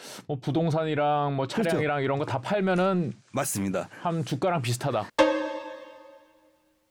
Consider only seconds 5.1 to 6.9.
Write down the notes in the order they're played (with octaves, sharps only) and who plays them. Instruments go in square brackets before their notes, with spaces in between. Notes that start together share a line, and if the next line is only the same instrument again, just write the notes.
[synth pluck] D#4 C5 C#5 A5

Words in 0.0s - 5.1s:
뭐 부동산이랑 뭐 그렇죠. 차량이랑 이런 거 다 팔면은 맞습니다. 한 주가랑 비슷하다.